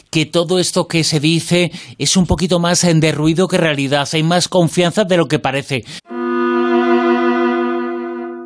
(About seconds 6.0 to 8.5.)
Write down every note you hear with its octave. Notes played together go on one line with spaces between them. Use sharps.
B3 F4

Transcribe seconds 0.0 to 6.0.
que todo esto que se dice es un poquito más de ruido que realidad, hay más confianza de lo que parece.